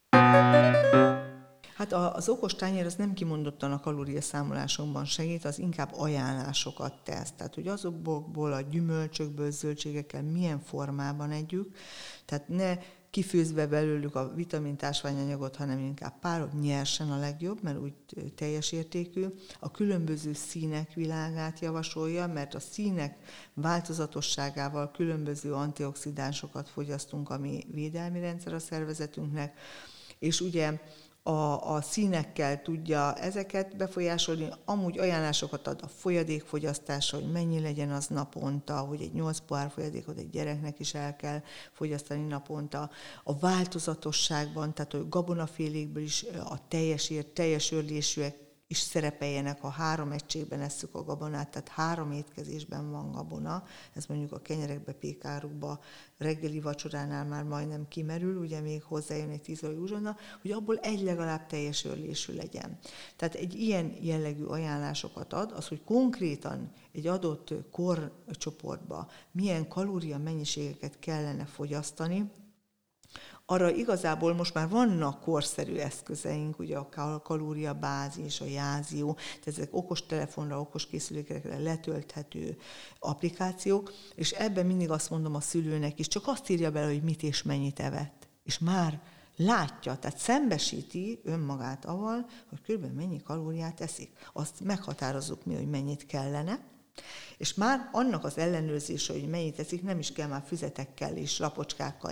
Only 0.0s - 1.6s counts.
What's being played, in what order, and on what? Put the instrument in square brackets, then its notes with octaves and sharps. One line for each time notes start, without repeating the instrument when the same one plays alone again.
[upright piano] B2 [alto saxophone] C5
[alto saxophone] C#5
D5
D#5
D5
C#5
[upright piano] C3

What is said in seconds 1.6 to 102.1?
Hát az okos tányér az nem kimondottan a kalóriaszámolásomban segít, az inkább ajánlásokat tesz. Tehát, hogy azokból a gyümölcsökből, zöldségekkel milyen formában együk, tehát ne kifőzve belőlük a vitamintásványanyagot, hanem inkább párod nyersen a legjobb, mert úgy teljes értékű. A különböző színek világát javasolja, mert a színek változatosságával különböző antioxidánsokat fogyasztunk, ami védelmi rendszer a szervezetünknek, és ugye a, a színekkel tudja ezeket befolyásolni, amúgy ajánlásokat ad a folyadékfogyasztásra, hogy mennyi legyen az naponta, hogy egy 8 pohár folyadékot egy gyereknek is el kell fogyasztani naponta. A változatosságban, tehát hogy gabonafélékből is a teljes, teljes örlésűek is szerepeljenek, ha három egységben esszük a gabonát, tehát három étkezésben van gabona, ez mondjuk a kenyerekbe, pékárukba, reggeli vacsoránál már majdnem kimerül, ugye még hozzájön egy tíz uzsonna, hogy abból egy legalább teljes örlésű legyen. Tehát egy ilyen jellegű ajánlásokat ad, az, hogy konkrétan egy adott korcsoportba milyen kalória mennyiségeket kellene fogyasztani, arra igazából most már vannak korszerű eszközeink, ugye a kalóriabázis, a jázió, tehát ezek okos telefonra, okos készülékekre letölthető applikációk, és ebben mindig azt mondom a szülőnek is, csak azt írja bele, hogy mit és mennyit evett. És már látja, tehát szembesíti önmagát avval, hogy körülbelül mennyi kalóriát eszik. Azt meghatározzuk mi, hogy mennyit kellene, és már annak az ellenőrzése, hogy mennyit teszik, nem is kell már füzetekkel és lapocskákkal